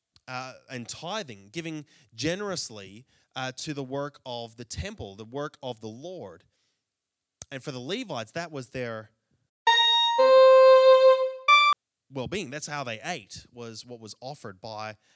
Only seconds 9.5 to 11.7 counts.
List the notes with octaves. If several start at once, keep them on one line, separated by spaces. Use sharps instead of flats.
A#5
C5
D6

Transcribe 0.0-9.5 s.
uh, and tithing, giving generously uh, to the work of the temple, the work of the Lord. And for the Levites, that was their